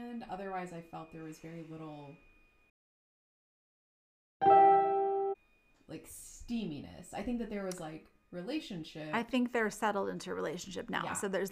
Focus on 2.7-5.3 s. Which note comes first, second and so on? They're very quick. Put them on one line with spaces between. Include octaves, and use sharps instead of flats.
G5 G4 E5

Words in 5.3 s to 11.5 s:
like steaminess. I think that there was like relationship. I think they're settled into a relationship now, Yeah. so there's